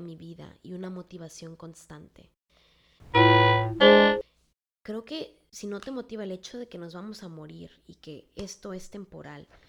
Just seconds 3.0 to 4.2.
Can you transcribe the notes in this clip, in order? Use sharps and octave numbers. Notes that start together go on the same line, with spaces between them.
A2 E4 F4 B4
G#3 D4 G#4 C5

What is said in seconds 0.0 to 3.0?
a mi vida y una motivación constante.